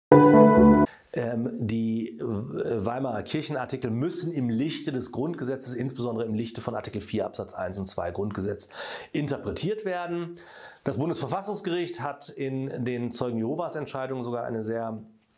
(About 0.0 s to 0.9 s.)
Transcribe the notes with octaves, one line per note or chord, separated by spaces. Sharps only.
D3 B4
A3
D2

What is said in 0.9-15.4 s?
Ähm, die äh, Weimarer Kirchenartikel müssen im Lichte des Grundgesetzes, insbesondere im Lichte von Artikel 4 Absatz 1 und 2 Grundgesetz, interpretiert werden. Das Bundesverfassungsgericht hat in den Zeugen Jehovas Entscheidungen sogar eine sehr